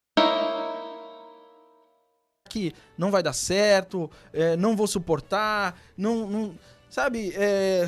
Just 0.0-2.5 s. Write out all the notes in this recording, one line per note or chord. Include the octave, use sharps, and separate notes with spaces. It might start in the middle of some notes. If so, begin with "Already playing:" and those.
A#3 D#4 E4 A#4 C#5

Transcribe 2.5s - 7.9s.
que não vai dar certo, é, não vou suportar, não, não sabe, é,